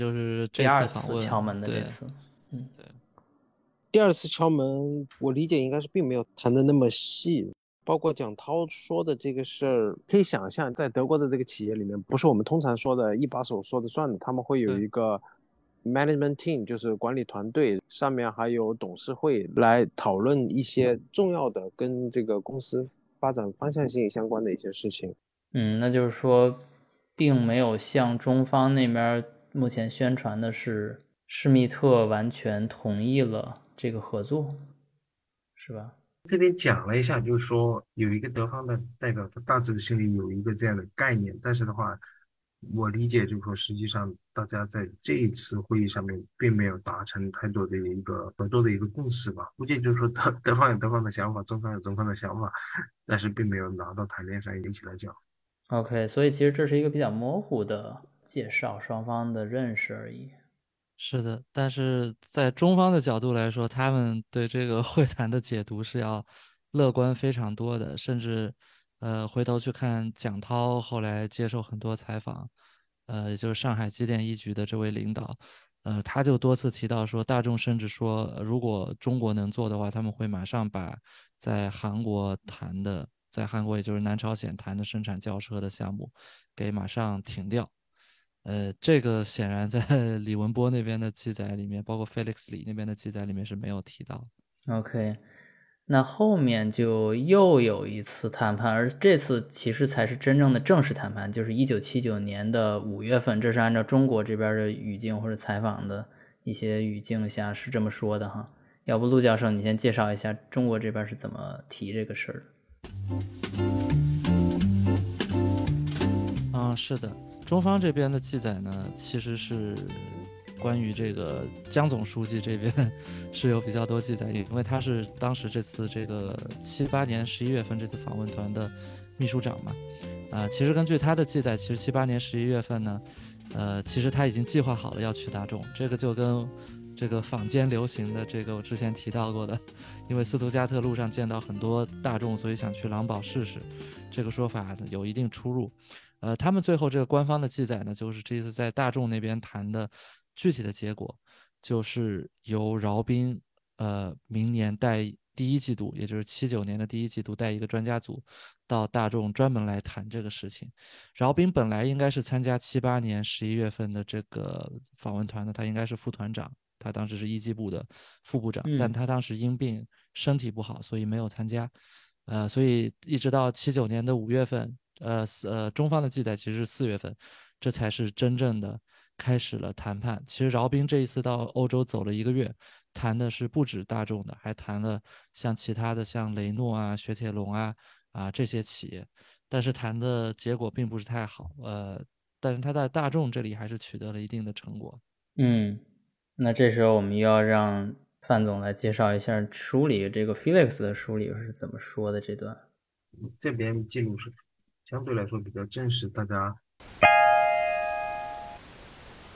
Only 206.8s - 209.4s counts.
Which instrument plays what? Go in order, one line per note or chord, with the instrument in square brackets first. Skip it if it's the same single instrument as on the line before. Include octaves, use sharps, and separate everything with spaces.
[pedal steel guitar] D#5 F5 G#5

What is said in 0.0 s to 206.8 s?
就是这第二次敲门的这次，嗯对第二次敲门，我理解应该是并没有谈的那么细，包括蒋涛说的这个事儿，可以想象，在德国的这个企业里面，不是我们通常说的一把手说的算的，他们会有一个 management team，就是管理团队，上面还有董事会来讨论一些重要的跟这个公司 发展方向性相关的一些事情。嗯，那就是说，并没有像中方那边儿目前宣传的是施密特完全同意了这个合作，是吧？这边讲了一下，就是说有一个德方的代表，他大致心里有一个这样的概念，但是的话，我理解就是说，实际上大家在这一次会议上面并没有达成太多的一个合作的一个共识吧。估计就是说德德方有德方的想法，中方有中方的想法，但是并没有拿到台面上一起来讲。OK，所以其实这是一个比较模糊的介绍双方的认识而已。是的，但是在中方的角度来说，他们对这个会谈的解读是要乐观非常多的，甚至呃回头去看蒋涛后来接受很多采访，呃，也就是上海机电一局的这位领导，呃，他就多次提到说，大众甚至说，如果中国能做的话，他们会马上把在韩国谈的，在韩国也就是南朝鲜谈的生产轿车的项目给马上停掉。呃，这个显然在 李文波那边的记载里面，包括 Felix 李那边的记载里面是没有提到。OK，那后面就又有一次谈判，而这次其实才是真正的正式谈判，就是一九七九年的五月份，这是按照中国这边的语境或者采访的一些语境下是这么说的哈。要不陆教授，你先介绍一下中国这边是怎么提这个事儿的？啊、是的，中方这边的记载呢，其实是关于这个江总书记这边是有比较多记载，因为他是当时这次这个七八年十一月份这次访问团的秘书长嘛。啊、其实根据他的记载，其实七八年十一月份呢，呃，其实他已经计划好了要去大众，这个就跟这个坊间流行的这个我之前提到过的，因为斯图加特路上见到很多大众，所以想去狼堡试试，这个说法有一定出入。呃，他们最后这个官方的记载呢，就是这次在大众那边谈的具体的结果，就是由饶斌呃明年带第一季度，也就是七九年的第一季度带一个专家组到大众专门来谈这个事情。饶斌本来应该是参加七八年十一月份的这个访问团的，他应该是副团长，他当时是一机部的副部长，但嗯他当时因病身体不好，所以没有参加。呃，所以一直到七九年的五月份，呃四呃，中方的记载其实是四月份，这才是真正的开始了谈判。其实饶斌这一次到欧洲走了一个月，谈的是不止大众的，还谈了像其他的像雷诺啊、雪铁龙啊啊这些企业，但是谈的结果并不是太好。呃，但是他在大众这里还是取得了一定的成果。嗯，那这时候我们又要让范总来介绍一下书里这个 Felix 的书里是怎么说的这段。这边记录是相对来说比较正式，大家